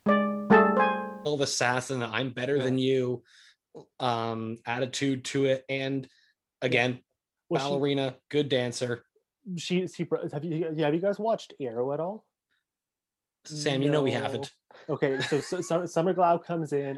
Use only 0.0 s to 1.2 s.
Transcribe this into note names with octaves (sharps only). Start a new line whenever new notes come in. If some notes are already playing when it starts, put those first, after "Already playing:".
G#3 D5
G3 A3 G#4 A4 A5
C5 G#5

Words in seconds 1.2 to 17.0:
all the sass and the i'm better than you um attitude to it and again Well, ballerina good dancer she, she, have you, have you guys watched Arrow at all? Sam you know we haven't Okay, so, so, so Summer Glau comes in.